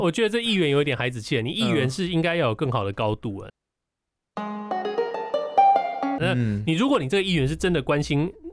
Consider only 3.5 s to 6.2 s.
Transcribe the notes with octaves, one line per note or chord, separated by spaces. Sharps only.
G#3
F#4
G#4
A#4
A5
D5
G5
F5
C#4